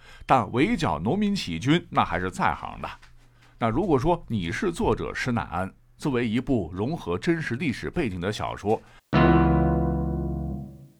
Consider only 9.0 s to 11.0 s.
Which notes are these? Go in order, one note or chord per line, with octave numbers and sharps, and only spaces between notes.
C#2 E3 B3 F4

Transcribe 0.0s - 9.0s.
但围剿农民起义军那还是在行的。那如果说你是作者施耐庵。作为一部融合真实历史背景的小说，